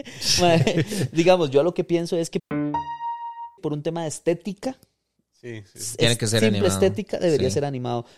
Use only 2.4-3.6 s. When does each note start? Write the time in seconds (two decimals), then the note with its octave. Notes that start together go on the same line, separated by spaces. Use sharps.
2.51 D3
2.74 A#5